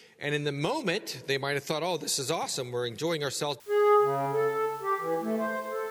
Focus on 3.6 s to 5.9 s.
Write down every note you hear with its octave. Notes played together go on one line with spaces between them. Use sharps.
G#4
C#3
A4
G4
E3
A3
C5
A4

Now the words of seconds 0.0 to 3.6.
And in the moment, they might have thought, oh, this is awesome. We're enjoying ourselves.